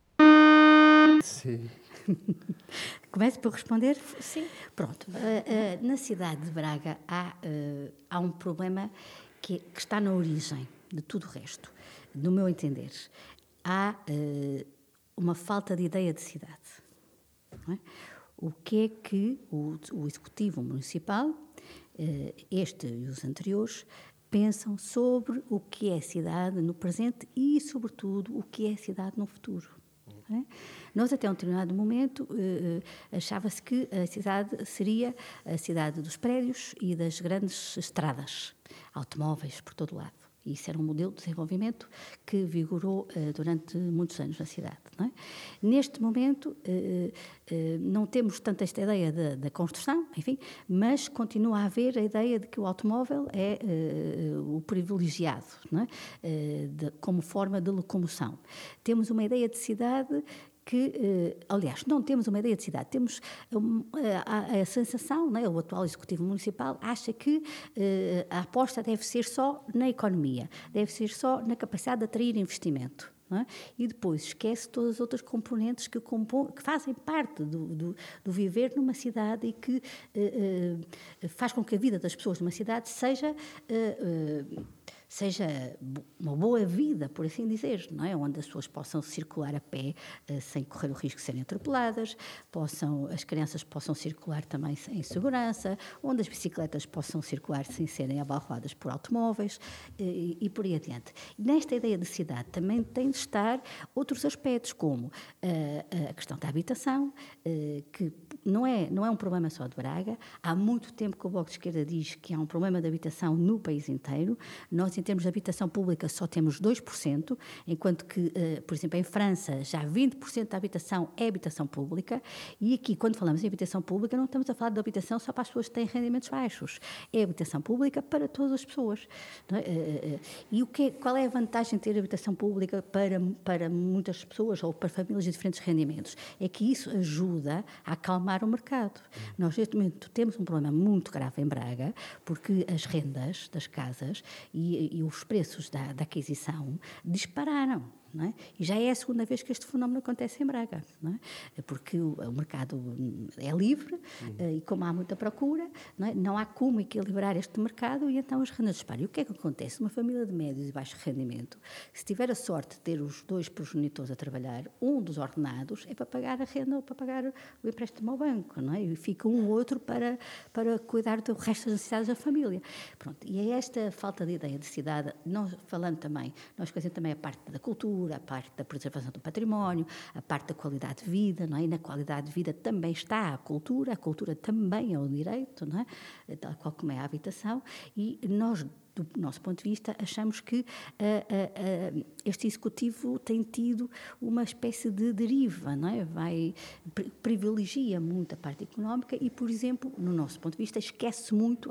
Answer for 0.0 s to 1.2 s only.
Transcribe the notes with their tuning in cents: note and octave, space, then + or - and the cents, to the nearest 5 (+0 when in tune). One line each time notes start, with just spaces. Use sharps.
D#4 -25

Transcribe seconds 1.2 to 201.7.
Sim. Começo por responder? Sim. Pronto. Eh, eh, na cidade de Braga há, eh, há um problema que, que está na origem de tudo o resto. No meu entender, há uma falta de ideia de cidade. não é? O que é que o, o Executivo Municipal, eh, este e os anteriores, pensam sobre o que é cidade no presente e, sobretudo, o que é cidade no futuro? é? Nós, até um determinado momento, eh, eh, achava-se que a cidade seria a cidade dos prédios e das grandes estradas, automóveis por todo lado. Isso era um modelo de desenvolvimento que vigorou uh, durante muitos anos na cidade. É? Neste momento, uh, não temos tanto esta ideia da, construção, enfim, mas continua a haver a ideia de que o automóvel é o privilegiado é? de, como forma de locomoção. Temos uma ideia de cidade que, eh, aliás, não temos uma ideia de cidade, temos eh, a, a, sensação, né, o atual Executivo Municipal acha que eh, a aposta deve ser só na economia, deve ser só na capacidade de atrair investimento. É? E depois esquece todas as outras componentes que, compõem, que fazem parte do, do, do, viver numa cidade e que faz com que a vida das pessoas numa cidade seja seja uma boa vida, por assim dizer, não é? Onde as pessoas possam circular a pé uh, sem correr o risco de serem atropeladas, possam, as crianças possam circular também em segurança, onde as bicicletas possam circular sem serem abalroadas por automóveis uh, e, e, por aí adiante. Nesta ideia de cidade também tem de estar outros aspectos, como uh, a questão da habitação, que não é, não é um problema só de Braga. Há muito tempo que o Bloco de Esquerda diz que há um problema de habitação no país inteiro. Nós, em termos de habitação pública, só temos 2%, enquanto que, eh, por exemplo, em França, já 20% da habitação é habitação pública. E aqui, quando falamos em habitação pública, não estamos a falar de habitação só para as pessoas que têm rendimentos baixos. É habitação pública para todas as pessoas. É? Eh, eh, e o que é, qual é a vantagem de ter habitação pública para, para muitas pessoas ou para famílias de diferentes rendimentos? É que isso ajuda a acalmar o mercado. Nós, neste momento, temos um problema muito grave em Braga, porque as rendas das casas e, e os preços da, da aquisição dispararam. É? E já é a segunda vez que este fenómeno acontece em Braga, é? porque o, o mercado é livre uhum. e como há muita procura, não, é? não, há como equilibrar este mercado e então as rendas disparam. E o que é que acontece? Uma família de médios e baixo rendimento, se tiver a sorte de ter os dois progenitores a trabalhar, um dos ordenados é para pagar a renda ou para pagar o empréstimo ao banco, é? e fica um ou outro para, para cuidar do resto das necessidades da família. Pronto, e é esta falta de ideia de cidade, nós falando também, nós conhecemos também a parte da cultura, cultura, a parte da preservação do património, a parte da qualidade de vida, não é? E na qualidade de vida também está a cultura, a cultura também é o direito, não é? Tal qual como é a habitação, e nós do nosso ponto de vista, achamos que uh, uh, uh, este executivo tem tido uma espécie de deriva, não é? Vai privilegia muito a parte económica e, por exemplo, no nosso ponto de vista, esquece muito